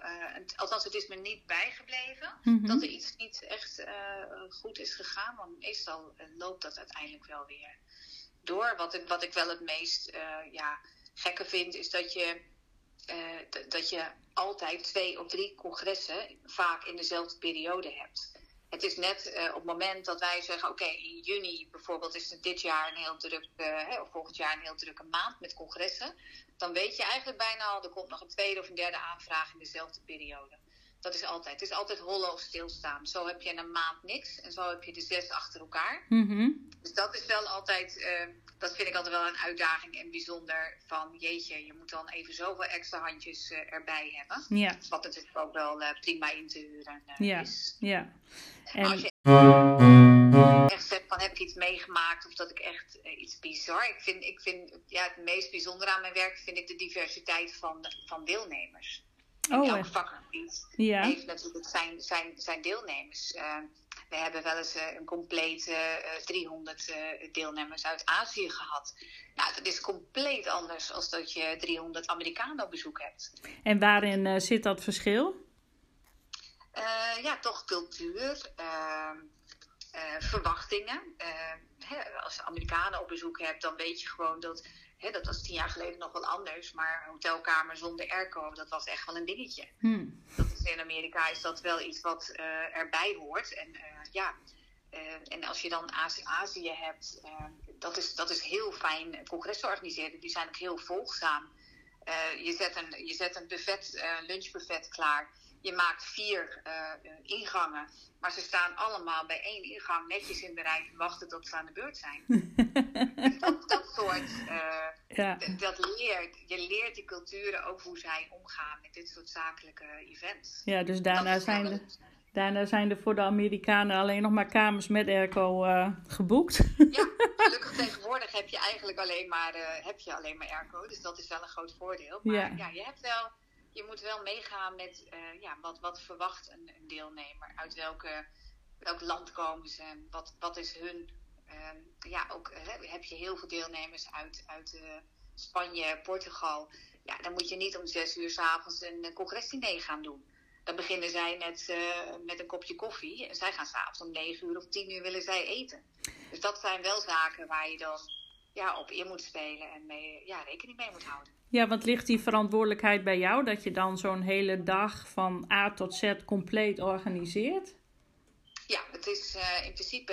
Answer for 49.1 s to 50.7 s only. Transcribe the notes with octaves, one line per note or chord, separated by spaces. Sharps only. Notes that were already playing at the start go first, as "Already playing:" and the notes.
C#3
B2
C#3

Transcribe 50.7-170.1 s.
echt zegt van heb ik iets meegemaakt of dat ik echt iets bizar. Ik vind, ik vind ja, het meest bijzondere aan mijn werk vind ik de diversiteit van, van deelnemers. En Oh, elk vakgebied Ja. heeft natuurlijk zijn, zijn, zijn deelnemers. Uh, we hebben wel eens uh, een complete 300 deelnemers uit Azië gehad. Nou, dat is compleet anders als dat je 300 Amerikanen op bezoek hebt. En waarin zit dat verschil? Uh, ja, toch cultuur, uh, verwachtingen. Hè, als je Amerikanen op bezoek hebt, dan weet je gewoon dat. Dat was tien jaar geleden nog wel anders, maar hotelkamer zonder airco, dat was echt wel een dingetje. Hmm. Dat is, in Amerika is dat wel iets wat erbij hoort. En ja, Uh, en als je dan Azië hebt, dat, is, dat is heel fijn. Congressen organiseren, die zijn ook heel volgzaam. Je, zet een, je zet een buffet, lunchbuffet klaar. Je maakt vier ingangen, maar ze staan allemaal bij één ingang netjes in de rij te wachten tot ze aan de beurt zijn. dat, dat soort, ja. dat leert. Je leert die culturen ook hoe zij omgaan met dit soort zakelijke events. Ja, dus daarna zijn de Daarna zijn er voor de Amerikanen alleen nog maar kamers met airco uh, geboekt. Ja, gelukkig tegenwoordig heb je eigenlijk alleen maar, uh, heb je alleen maar airco. Dus dat is wel een groot voordeel. Maar ja, ja je, hebt wel, je moet wel meegaan met uh, ja, wat, wat verwacht een, deelnemer. Uit welke, welk land komen ze? Wat, wat is hun... Ehm, ja, ook heb je heel veel deelnemers uit, uit Spanje, Portugal. Ja, dan moet je niet om zes uur s'avonds een congresdiner gaan doen dan beginnen zij net met een kopje koffie. En zij gaan s'avonds om negen uur of tien uur willen zij eten. Dus dat zijn wel zaken waar je dan ja, op in moet spelen en mee, ja, rekening mee moet houden. Ja, want ligt die verantwoordelijkheid bij jou dat je dan zo'n hele dag van A tot Z compleet organiseert? Ja, het is uh, in principe